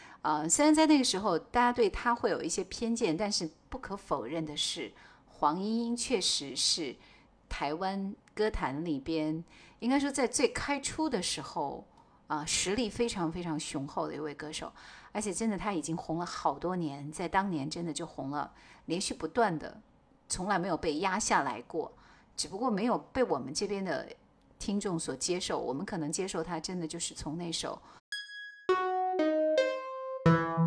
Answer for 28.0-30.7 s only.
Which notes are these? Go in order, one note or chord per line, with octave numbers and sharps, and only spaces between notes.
G#6
F#4
D#4
C5
E3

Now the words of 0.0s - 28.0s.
呃，虽然在那个时候大家对她会有一些偏见，但是不可否认的是，黄莺莺确实是台湾歌坛里边应该说在最开初的时候啊、实力非常非常雄厚的一位歌手，而且真的她已经红了好多年，在当年真的就红了，连续不断的，从来没有被压下来过，只不过没有被我们这边的听众所接受，我们可能接受它真的就是从那首